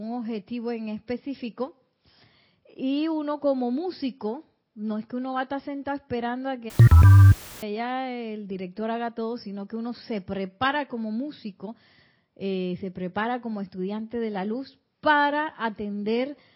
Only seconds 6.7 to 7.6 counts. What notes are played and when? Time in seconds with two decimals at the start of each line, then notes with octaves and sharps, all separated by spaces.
6.79 A#2
6.91 E2
7.03 G2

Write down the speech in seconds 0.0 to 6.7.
un objetivo en específico. Y uno como músico no es que uno va a estar sentado esperando a que